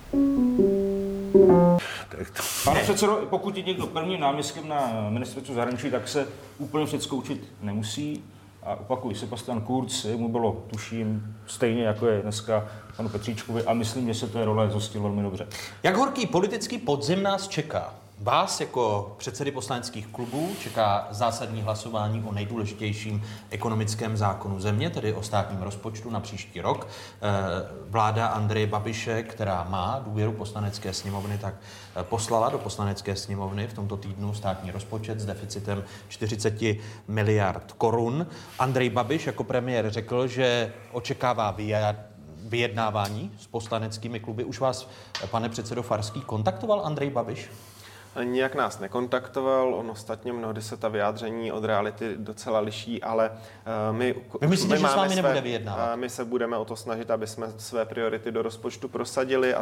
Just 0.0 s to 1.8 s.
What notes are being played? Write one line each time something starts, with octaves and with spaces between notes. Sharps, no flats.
C#4
B3
G3
G3
F#3
F3